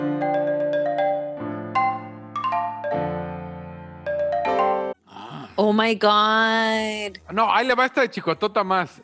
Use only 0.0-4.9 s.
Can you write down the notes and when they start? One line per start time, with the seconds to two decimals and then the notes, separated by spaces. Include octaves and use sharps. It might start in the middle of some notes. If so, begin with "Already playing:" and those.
Already playing: D3 F3 D4 F4 C5
0.21 D5 G5
0.34 D5
0.47 D5
0.60 D5
0.73 D5
0.86 F5
0.98 D5 G5
1.37 A2 F3 D4
1.75 G5 C6
2.36 D6
2.44 C6
2.52 F5 A5
2.84 D5
2.91 F2 D3 F3 D4 A4 F5
4.06 D5
4.19 D5
4.32 F5
4.45 G3 C4 A4 D5 F5 A5
4.59 G5 C6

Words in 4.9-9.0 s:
Oh my God. No, ahí le va esta de chicotota más.